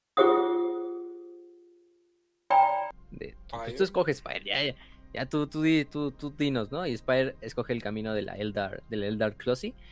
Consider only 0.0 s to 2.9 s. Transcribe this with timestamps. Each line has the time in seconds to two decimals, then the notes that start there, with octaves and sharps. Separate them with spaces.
0.17 F4 G4 G#4 C5 F#5 D#6
2.50 D5 G5 G#5 A#5 B5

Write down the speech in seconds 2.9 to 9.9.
De, pues tú escoges Spire, ya, ya, ya tú, tú, tú, tú dinos, ¿no? Y Spire escoge el camino de la Eldar, del Eldar Closy.